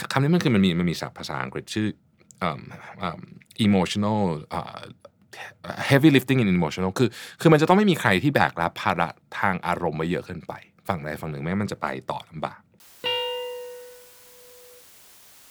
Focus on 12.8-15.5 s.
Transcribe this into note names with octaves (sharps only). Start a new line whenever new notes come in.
B4 A#5